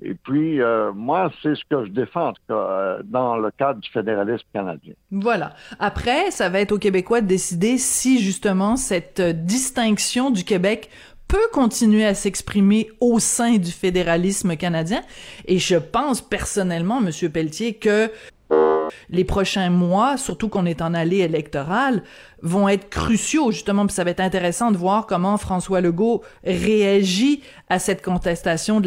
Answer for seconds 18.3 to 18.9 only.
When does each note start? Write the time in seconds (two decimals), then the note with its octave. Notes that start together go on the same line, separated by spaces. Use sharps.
18.51 D#2